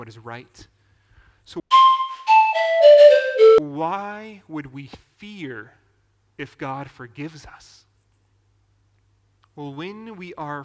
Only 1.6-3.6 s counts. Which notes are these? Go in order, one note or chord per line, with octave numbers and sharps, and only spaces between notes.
C6
A5
E5
D5
D5
C5
A4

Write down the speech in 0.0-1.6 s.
what is right. So